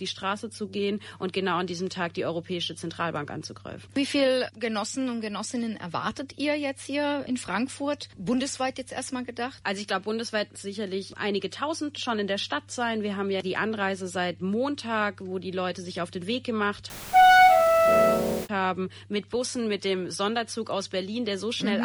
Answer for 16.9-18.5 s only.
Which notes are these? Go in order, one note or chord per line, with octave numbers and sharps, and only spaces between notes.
F#5
E5
E2 D#3 F#3 A3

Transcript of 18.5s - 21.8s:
haben, mit Bussen, mit dem Sonderzug aus Berlin, der so schnell mhm.